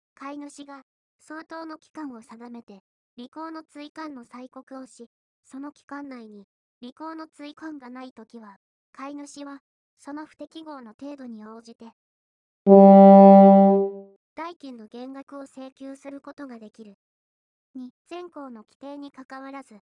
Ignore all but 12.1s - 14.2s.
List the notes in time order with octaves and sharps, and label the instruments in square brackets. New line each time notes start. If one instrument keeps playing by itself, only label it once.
[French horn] G3